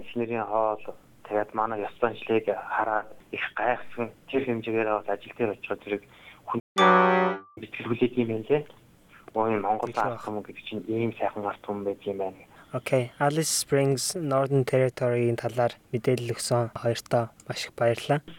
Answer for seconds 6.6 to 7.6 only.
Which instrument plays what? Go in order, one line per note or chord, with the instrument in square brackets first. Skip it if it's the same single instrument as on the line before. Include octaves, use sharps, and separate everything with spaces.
[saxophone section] G2 [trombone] F#3 [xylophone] D6